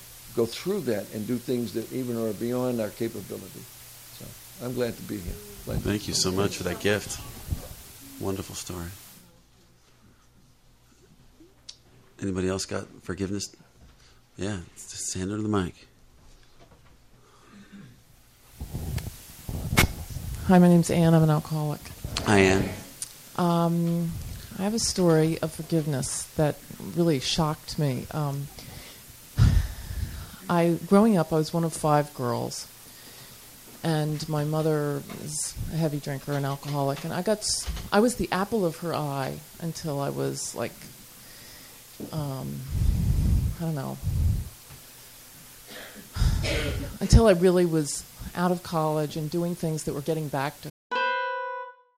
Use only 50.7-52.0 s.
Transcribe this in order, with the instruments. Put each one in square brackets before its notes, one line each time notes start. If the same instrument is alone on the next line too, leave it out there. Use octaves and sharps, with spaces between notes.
[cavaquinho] B4 C5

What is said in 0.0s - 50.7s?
go through that and do things that even are beyond our capability. So I'm glad to be here. Glad Thank you so much for that gift. Wonderful story. Anybody else got forgiveness? Yeah, just hand her the mic. Hi, my name's Anne. I'm an alcoholic. Hi, Ann. Um, I have a story of forgiveness that really shocked me. Um, I, growing up, I was one of five girls, and my mother is a heavy drinker and alcoholic, and I got, I was the apple of her eye until I was like, um, I don't know, until I really was out of college and doing things that were getting back to